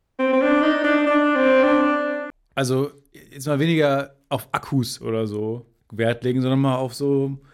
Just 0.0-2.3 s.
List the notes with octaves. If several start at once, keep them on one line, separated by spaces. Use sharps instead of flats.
C4
C4
D4
D#4
D4
D4
C4
D4